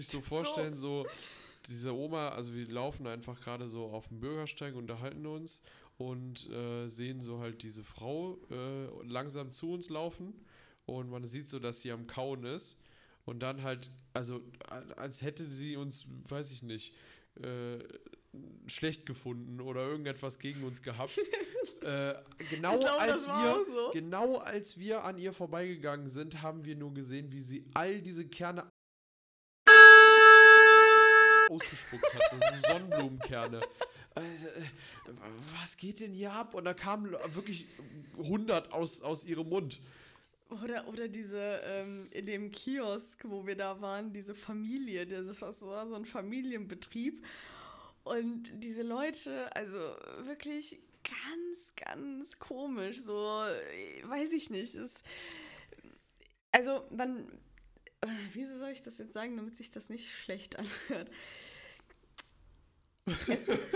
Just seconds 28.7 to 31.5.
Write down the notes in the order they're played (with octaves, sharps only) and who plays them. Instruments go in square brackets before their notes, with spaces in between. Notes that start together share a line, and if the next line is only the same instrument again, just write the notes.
[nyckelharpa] A4 [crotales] E6 G#6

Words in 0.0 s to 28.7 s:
dich so vorstellen, so. so diese Oma, also wir laufen einfach gerade so auf dem Bürgersteig, unterhalten uns und äh, sehen so halt diese Frau äh, langsam zu uns laufen und man sieht so, dass sie am Kauen ist und dann halt, also als hätte sie uns, weiß ich nicht, äh, schlecht gefunden oder irgendetwas gegen uns gehabt. äh, genau, glaub, als wir, so. genau als wir an ihr vorbeigegangen sind, haben wir nur gesehen, wie sie all diese Kerne